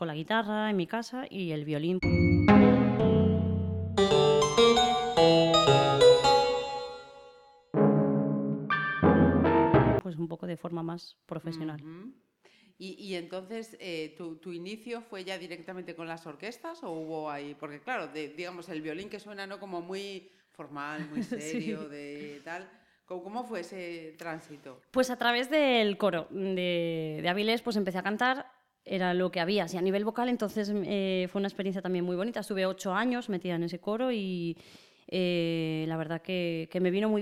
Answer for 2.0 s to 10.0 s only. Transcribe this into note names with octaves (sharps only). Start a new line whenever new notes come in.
E2 G2 F3 D4 C#7
B2 G#3 C4
B3
F#2 D#3 A3
G3
D3
C6
A#3
F#5
E3
D#5
C#3
B4
C#4
D3 D#3 G#3 C#4
D6 G6 A6
F2 D#3 G#3 B3 C#4
E4 A#4 A5 A#5
C2 A#2 D#4 G4 G#4 E5